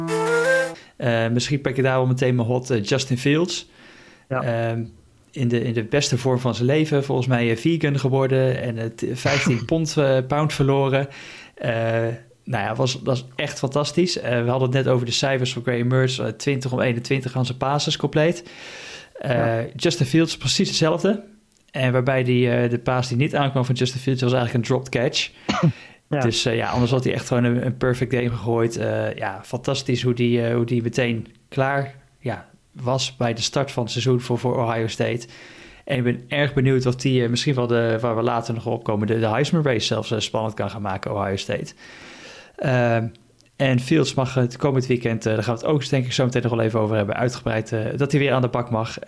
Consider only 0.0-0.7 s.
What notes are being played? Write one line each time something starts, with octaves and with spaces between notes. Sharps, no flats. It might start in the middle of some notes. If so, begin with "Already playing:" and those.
Already playing: E3
A4
A#4
C5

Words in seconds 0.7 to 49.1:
Ja. misschien pak je daar wel meteen mijn hot Justin Fields. Ja. Ehm, in de, in de beste vorm van zijn leven. Volgens mij eh, vegan geworden en het 15 pond, pound verloren. Nou ja, was, was echt fantastisch. We hadden het net over de cijfers van Graham Mertz. 20 om 21 aan zijn passes compleet. Ja. Justin Fields precies hetzelfde. En waarbij die, de paas die niet aankwam van Justin Fields was eigenlijk een dropped catch. Ja. Dus ja, anders had hij echt gewoon een, een perfect game gegooid. ja, fantastisch hoe die, hoe die meteen klaar ja, was bij de start van het seizoen voor, voor Ohio State. En ik ben erg benieuwd of die eh, misschien wel de, waar we later nog opkomen, de, de Heisman Race zelfs spannend kan gaan maken, Ohio State. En Fields mag het komend weekend, uh, daar gaan we het ook denk ik zo meteen nog wel even over hebben, uitgebreid, dat hij weer aan de bak mag.